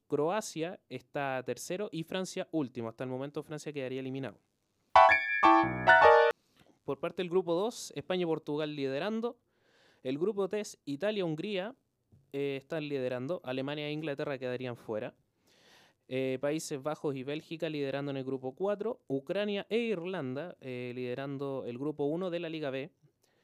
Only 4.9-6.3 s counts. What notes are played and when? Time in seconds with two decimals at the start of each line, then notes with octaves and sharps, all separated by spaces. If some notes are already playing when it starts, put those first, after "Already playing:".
4.95 E5 F#5 G5 A5 B5 C#6
5.09 G#6 A6 C#7 D7
5.43 E4 G5 A5 C#6 D6
5.63 B1
5.87 E5 F#5 A#5 F6 F#6 A6
6.01 A#4 D5 D#5 G#5 A5 C#6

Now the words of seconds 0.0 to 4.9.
Croacia está tercero y Francia último. Hasta el momento Francia quedaría eliminado.